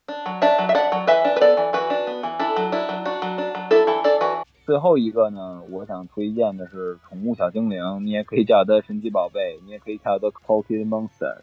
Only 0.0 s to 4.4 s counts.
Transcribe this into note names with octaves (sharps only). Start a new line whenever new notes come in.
D4
F#3
D4 E5 A5
F#3
E5
D4 D5 F#5
F#3
E3 B4 E5
D4
B4
B3 A4 D5
E3
E3 F#4 B4
D4
B3
E3
D4 E4 A4
F#3
D4 E4
F#3
D4 F#4
F#3
D4
F#3
D4 E4 A4
E3 E4 A4
D4 A4 D5
E3 F#4 B4